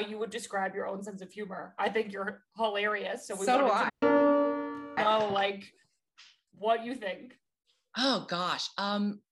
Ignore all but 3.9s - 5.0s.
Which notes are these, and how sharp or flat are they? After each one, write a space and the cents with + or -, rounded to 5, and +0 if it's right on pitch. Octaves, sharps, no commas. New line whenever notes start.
D4 -30 A#4 -20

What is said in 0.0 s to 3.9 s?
you would describe your own sense of humor. I think you're hilarious. So we so wanted